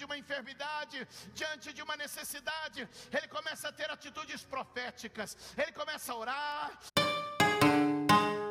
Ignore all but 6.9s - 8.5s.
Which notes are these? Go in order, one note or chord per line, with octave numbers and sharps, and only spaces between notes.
D5
G#4
D3
G#3